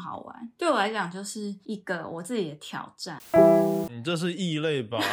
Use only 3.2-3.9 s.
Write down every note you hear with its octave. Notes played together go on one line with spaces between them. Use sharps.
E3 G3 E4